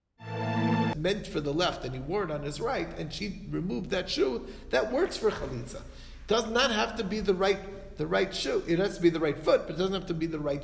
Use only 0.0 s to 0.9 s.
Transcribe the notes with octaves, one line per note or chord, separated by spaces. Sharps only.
A2 E3 A#3 A5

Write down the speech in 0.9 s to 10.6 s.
meant for the left and he wore it on his right, and she removed that shoe, that works for chalitza. Does not have to be the right the right shoe. It has to be the right foot, but it doesn't have to be the right